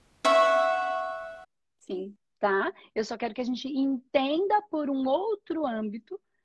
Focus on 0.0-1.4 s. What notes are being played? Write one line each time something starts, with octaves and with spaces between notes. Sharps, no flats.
E5 F#5 C#6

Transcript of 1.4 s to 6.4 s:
Sim. Tá? Eu só quero que a gente entenda por um outro âmbito.